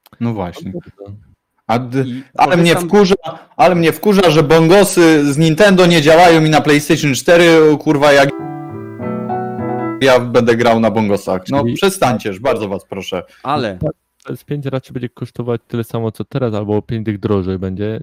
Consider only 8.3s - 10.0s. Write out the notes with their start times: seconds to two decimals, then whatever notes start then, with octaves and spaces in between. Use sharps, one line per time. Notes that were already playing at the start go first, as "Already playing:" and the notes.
Already playing: E4 G4
8.39 D3 G3
8.69 A2 G3
8.99 B2 F#3 A3
9.28 B2 F#3 A3 F#4
9.58 B2 E4
9.63 A3
9.69 F#4
9.78 E4